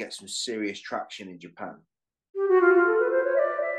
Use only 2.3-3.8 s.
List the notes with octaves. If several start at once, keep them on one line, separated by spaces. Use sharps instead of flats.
G4
F#4
F4
F4
A4
B4
C5
C#5
E5
D5
E5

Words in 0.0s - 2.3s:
get some serious traction in Japan.